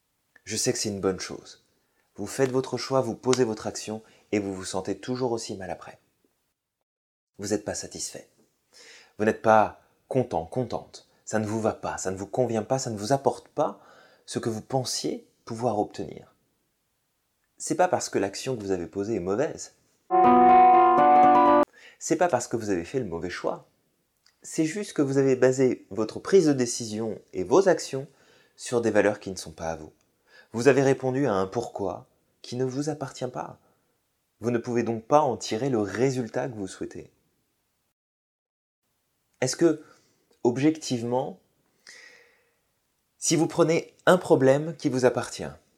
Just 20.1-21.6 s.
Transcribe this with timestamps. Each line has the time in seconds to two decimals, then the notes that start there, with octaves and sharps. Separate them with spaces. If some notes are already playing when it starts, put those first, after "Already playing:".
Already playing: F#3 F4
20.24 B3
20.49 F4
20.73 F4
20.97 D4 F#5
21.16 G#5
21.23 D4
21.35 B5
21.46 D4 B5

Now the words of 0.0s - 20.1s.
Je sais que c'est une bonne chose. Vous faites votre choix, vous posez votre action et vous vous sentez toujours aussi mal après. Vous n'êtes pas satisfait. Vous n'êtes pas content, contente ça ne vous va pas, ça ne vous convient pas, ça ne vous apporte pas ce que vous pensiez pouvoir obtenir. C'est pas parce que l'action que vous avez posée est mauvaise.